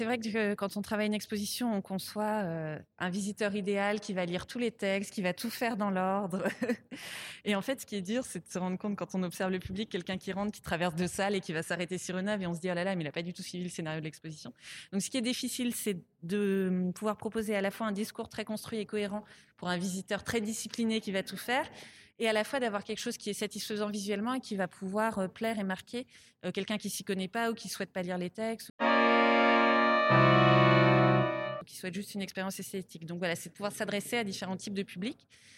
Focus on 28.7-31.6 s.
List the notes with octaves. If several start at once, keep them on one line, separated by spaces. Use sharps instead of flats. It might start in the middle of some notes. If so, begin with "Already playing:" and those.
A#3 C#4 F4 D5 D#5
C2 F3 E4 F#4